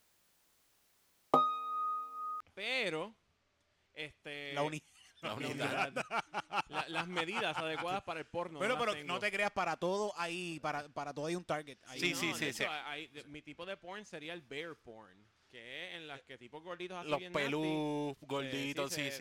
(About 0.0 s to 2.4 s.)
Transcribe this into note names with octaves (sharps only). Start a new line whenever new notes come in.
D#6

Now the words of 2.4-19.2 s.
Pero, este... La uni- La unidad. La- las medidas adecuadas para el porno. Pero, no pero no te creas para todo ahí, para, para todo hay un target. Ahí Sí, no. sí, de sí, hecho, sí. hay- de- mi tipo de porn sería el bear porn, que es en las que tipos gorditos así Los bien pelú, gorditos, se- sí, se-